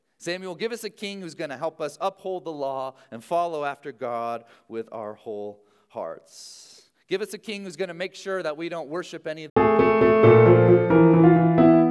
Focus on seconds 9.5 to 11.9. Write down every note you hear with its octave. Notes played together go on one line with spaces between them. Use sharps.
A3 G#4
A3
A3
A#2 A4
F3
F3
E3 A#4
E3
F4
E3
B3 E4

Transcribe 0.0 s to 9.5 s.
Samuel, give us a king who's going to help us uphold the law and follow after God with our whole hearts. Give us a king who's going to make sure that we don't worship any of